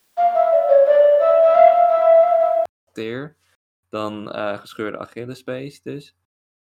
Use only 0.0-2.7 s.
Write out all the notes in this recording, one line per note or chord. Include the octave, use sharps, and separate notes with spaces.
F5
E5
D5
C#5
D5
E5
E5
F5
E5
E5
F5
E5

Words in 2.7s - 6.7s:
teer, dan uh, gescheurde Achillespees dus.